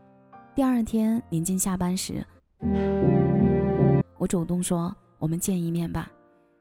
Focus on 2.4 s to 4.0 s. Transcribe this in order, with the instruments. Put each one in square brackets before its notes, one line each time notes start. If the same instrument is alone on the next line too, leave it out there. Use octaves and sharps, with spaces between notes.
[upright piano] D#2 [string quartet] G3
[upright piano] C#3 F3
[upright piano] D#2 [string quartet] G3
[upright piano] C#3 F3